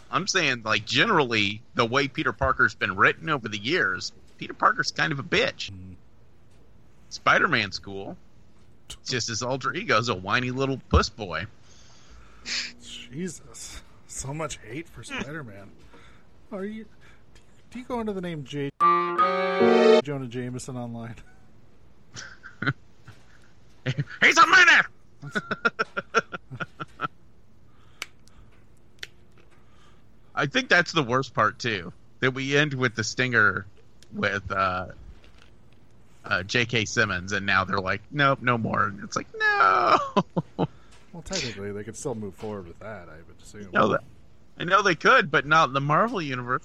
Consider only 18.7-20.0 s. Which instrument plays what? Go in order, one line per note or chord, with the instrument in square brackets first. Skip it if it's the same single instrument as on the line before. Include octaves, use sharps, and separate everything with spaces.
[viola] F3 [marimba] D6
[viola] F#3 G4 [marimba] D#6
[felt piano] A#3 F#4 [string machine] A4 D#5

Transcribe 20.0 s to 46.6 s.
Jonah Jameson online? He's a menace. I think that's the worst part too. That we end with the stinger with uh, uh, J.K. Simmons, and now they're like, nope, no more. It's like, no. Well, technically, they could still move forward with that. I would assume. know that. I know they could, but not in the Marvel universe.